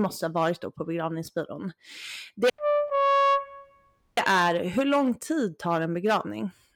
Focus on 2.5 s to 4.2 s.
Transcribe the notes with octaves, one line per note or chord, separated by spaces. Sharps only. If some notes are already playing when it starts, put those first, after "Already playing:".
D5
C#5